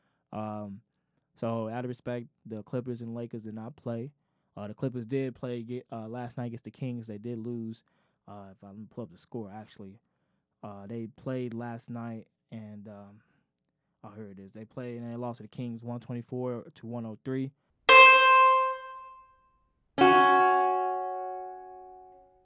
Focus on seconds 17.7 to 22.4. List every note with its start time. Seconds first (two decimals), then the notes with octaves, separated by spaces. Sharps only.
17.89 C5
19.98 C#4 F#4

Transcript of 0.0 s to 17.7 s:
Um, so out of respect, the Clippers and Lakers did not play. Uh, the Clippers did play get, uh, last night against the Kings. They did lose. Uh, if I pull up the score, actually, uh, they played last night and um, oh here it is. They played and they lost to the Kings, one twenty four to one hundred three.